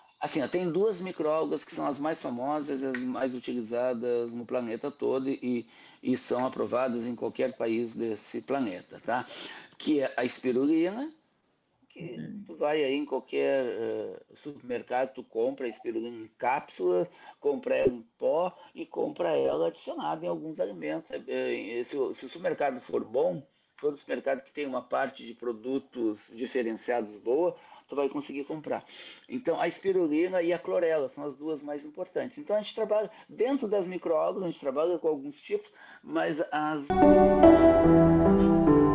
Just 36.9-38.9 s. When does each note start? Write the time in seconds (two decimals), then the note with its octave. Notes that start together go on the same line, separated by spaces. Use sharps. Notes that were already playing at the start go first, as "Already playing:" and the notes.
Already playing: G3 F#4
37.02 G3 D4
37.43 E2 E4
37.84 E3
38.25 G3
38.67 D3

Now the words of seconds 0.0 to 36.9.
assim, ó, tem duas microalgas que são as mais famosas, as mais utilizadas no planeta todo e, e são aprovadas em qualquer país desse planeta, tá? que é a espirulina, que uhum. tu vai aí em qualquer uh, supermercado, tu compra a espirulina em cápsula, compra ela em pó e compra ela adicionada em alguns alimentos. Se, se o supermercado for bom, um supermercado que tem uma parte de produtos diferenciados boa, tu vai conseguir comprar. Então, a espirulina e a clorela são as duas mais importantes. Então, a gente trabalha dentro das microalgas, a gente trabalha com alguns tipos, mas as